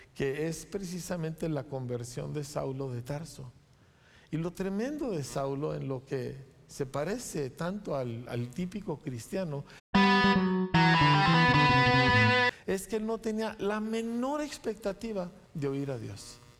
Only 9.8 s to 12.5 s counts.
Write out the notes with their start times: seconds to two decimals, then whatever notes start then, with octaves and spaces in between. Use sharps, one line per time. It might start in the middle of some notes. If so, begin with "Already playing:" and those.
9.95 G3 B3
10.24 G3
10.35 F#3
10.74 E3 F#3
10.95 E3
11.01 D3
11.15 G3
11.26 E3 C4
11.34 B3
11.48 C3
11.54 D3 B3
11.69 B2
11.74 C3
11.86 B2
11.94 C3
12.08 G2
12.13 A2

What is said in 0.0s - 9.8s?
que es precisamente la conversión de Saulo de Tarso. Y lo tremendo de Saulo en lo que se parece tanto al, típico cristiano